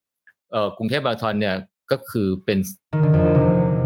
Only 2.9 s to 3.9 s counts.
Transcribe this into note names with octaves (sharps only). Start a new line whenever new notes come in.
D#3
D3
F2
E2
C3